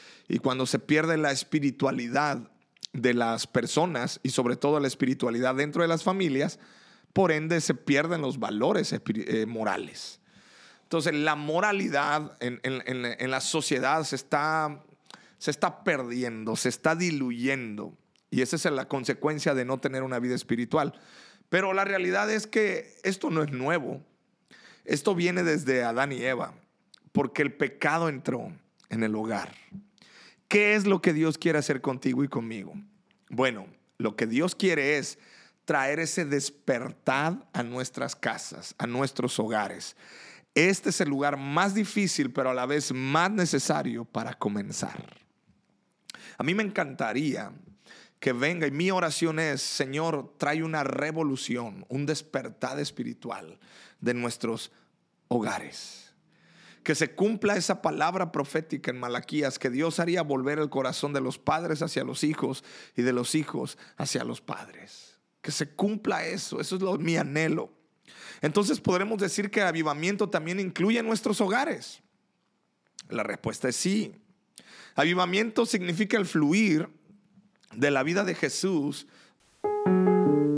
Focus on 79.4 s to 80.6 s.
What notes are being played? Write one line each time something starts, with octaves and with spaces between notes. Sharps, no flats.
G#4
F#3
G#4
D3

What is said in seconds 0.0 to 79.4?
Y cuando se pierde la espiritualidad de las personas y sobre todo la espiritualidad dentro de las familias, por ende se pierden los valores eh, morales. Entonces la moralidad en, en, la sociedad se está, se está perdiendo, se está diluyendo. Y esa es la consecuencia de no tener una vida espiritual. Pero la realidad es que esto no es nuevo. Esto viene desde Adán y Eva, porque el pecado entró en el hogar. ¿Qué es lo que Dios quiere hacer contigo y conmigo? Bueno, lo que Dios quiere es traer ese despertar a nuestras casas, a nuestros hogares. Este es el lugar más difícil, pero a la vez más necesario para comenzar. A mí me encantaría que venga y mi oración es, Señor, trae una revolución, un despertar espiritual de nuestros hogares que se cumpla esa palabra profética en Malaquías, que Dios haría volver el corazón de los padres hacia los hijos y de los hijos hacia los padres. Que se cumpla eso, eso es lo, mi anhelo. Entonces podremos decir que el avivamiento también incluye nuestros hogares. La respuesta es sí. Avivamiento significa el fluir de la vida de Jesús